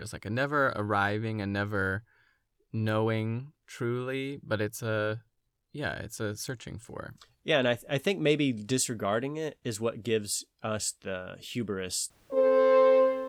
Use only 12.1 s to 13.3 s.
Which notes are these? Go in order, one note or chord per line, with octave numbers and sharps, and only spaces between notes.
C4 A4 C5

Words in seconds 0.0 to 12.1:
It's like a never arriving and never knowing truly, but it's a yeah, it's a searching for. Yeah, and I th- I think maybe disregarding it is what gives us the hubris